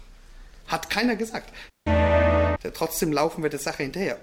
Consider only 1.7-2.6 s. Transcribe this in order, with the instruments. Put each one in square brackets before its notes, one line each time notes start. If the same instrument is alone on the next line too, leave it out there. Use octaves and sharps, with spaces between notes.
[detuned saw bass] E2 [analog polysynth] A3 D4 D#4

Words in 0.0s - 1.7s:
Hat keiner gesagt.